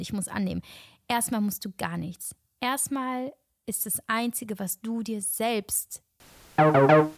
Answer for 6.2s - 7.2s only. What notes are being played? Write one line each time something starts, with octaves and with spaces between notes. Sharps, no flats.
D#3
C#3
D#3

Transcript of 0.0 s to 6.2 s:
ich muss annehmen. Erstmal musst du gar nichts. Erstmal ist das Einzige, was du dir selbst